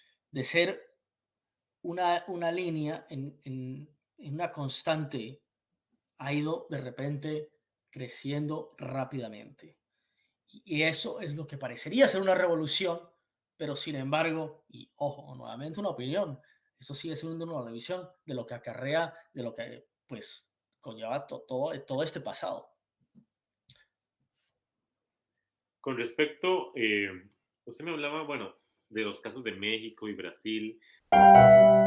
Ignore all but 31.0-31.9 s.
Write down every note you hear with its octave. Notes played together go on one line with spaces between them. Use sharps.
G3 F5 G5
B2 E5 F#5
G3